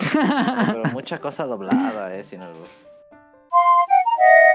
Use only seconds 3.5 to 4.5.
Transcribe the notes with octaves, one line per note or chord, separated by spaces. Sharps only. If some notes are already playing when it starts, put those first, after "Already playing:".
F5 C6
F#5 G5
A#5
D#5 E5 F#5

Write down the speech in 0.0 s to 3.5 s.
Pero mucha cosa doblada, eh, sin albur.